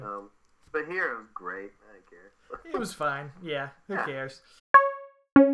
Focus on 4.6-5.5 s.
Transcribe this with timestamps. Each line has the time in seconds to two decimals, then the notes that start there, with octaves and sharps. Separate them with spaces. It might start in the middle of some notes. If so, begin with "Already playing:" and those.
4.74 C#5
5.36 C#4